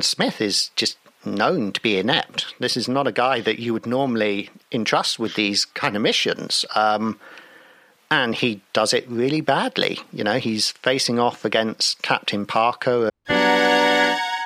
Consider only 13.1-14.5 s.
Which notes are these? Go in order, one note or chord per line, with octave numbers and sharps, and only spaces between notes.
F#3 G3 B3 D4 F#5 A#5 G#6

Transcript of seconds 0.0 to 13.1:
Smith is just known to be inept. This is not a guy that you would normally entrust with these kind of missions. Um, and he does it really badly. You know, he's facing off against Captain Parker